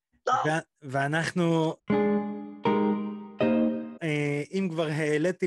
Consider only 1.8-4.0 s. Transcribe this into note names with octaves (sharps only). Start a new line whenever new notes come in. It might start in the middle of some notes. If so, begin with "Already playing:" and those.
G#3 D4 G#4
G#3 D#4 G4 A#4
A#3 D#4 G4 C5 D#5